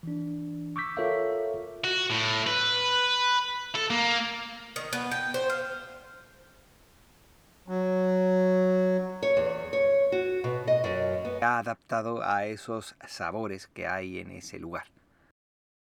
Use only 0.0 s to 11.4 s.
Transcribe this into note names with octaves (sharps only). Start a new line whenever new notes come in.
E3 D4
C#6 D6 E6 G6 B6
F4 A4 A#4 C#5 E5 F5
F#4
A2
B4
A4
A#3
D#3
B3
G5
C5
F5
F#3
C#5
E2
C#5
F#4
B2
D#5
F#2
B3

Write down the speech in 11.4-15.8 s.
ha adaptado a esos sabores que hay en ese lugar.